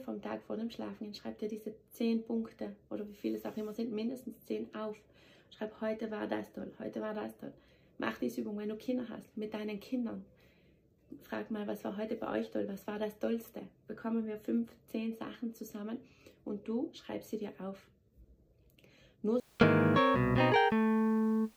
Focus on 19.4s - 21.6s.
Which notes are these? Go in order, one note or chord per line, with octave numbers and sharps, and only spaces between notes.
G#2 D#3 E3 G#3 A#3
C4 A#4 C#5
C2 B2
B2 C4 D#4
G#4 A#4 G5
A3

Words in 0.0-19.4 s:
vom Tag vor dem Schlafen. Schreib dir diese zehn Punkte oder wie viele es auch immer sind, mindestens zehn auf. Schreib, heute war das toll, heute war das toll. Mach diese Übung, wenn du Kinder hast, mit deinen Kindern. Frag mal, was war heute bei euch toll, was war das Tollste? Bekommen wir fünf, zehn Sachen zusammen und du schreibst sie dir auf. Nur